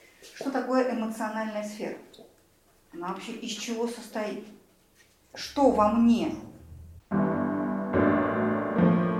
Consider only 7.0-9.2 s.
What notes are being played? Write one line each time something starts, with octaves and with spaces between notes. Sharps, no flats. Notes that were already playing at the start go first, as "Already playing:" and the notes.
G1 G2 E3
A1 A2 F#3 A#3 D4
A2 F3 A#3